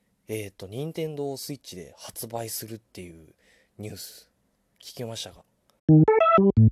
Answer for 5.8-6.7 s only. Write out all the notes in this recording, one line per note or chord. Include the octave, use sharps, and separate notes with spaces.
D#3
A4
E5
G3
A2